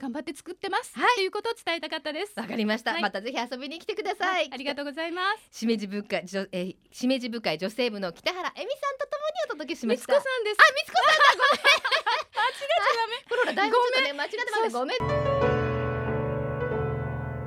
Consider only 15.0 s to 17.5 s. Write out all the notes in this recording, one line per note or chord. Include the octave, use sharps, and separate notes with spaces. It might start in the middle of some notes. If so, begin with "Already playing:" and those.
Already playing: E1 D2 D3 A3 B5 C#6
D5
C#5
E1 D2 D3 A3 B4
E1 D2 D3 A3
B4
E1 D2 D3 A3 A4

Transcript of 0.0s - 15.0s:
頑張って作ってます、はい。っていうことを伝えたかったです。わかりました、はい。またぜひ遊びに来てください。ありがとうございます。しめじ深い、じょえー、しめじ深い女性部の北原恵美さんとともにお届けしまみつしたこさんです。あ、みつこさんだごめん。間違えたプロだいぶちょっとね間違ってましたごめん。